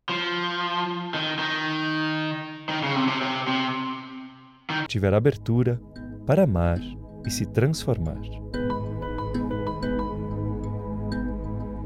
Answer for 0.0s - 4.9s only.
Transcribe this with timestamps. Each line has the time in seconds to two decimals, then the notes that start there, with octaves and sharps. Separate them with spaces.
0.09 F3
1.14 D#3
1.39 D#3
2.69 D#3
2.83 C#3
2.96 C3
3.08 C3
3.21 C3
3.48 C3
4.70 D#3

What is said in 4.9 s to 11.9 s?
tiver abertura para amar e se transformar.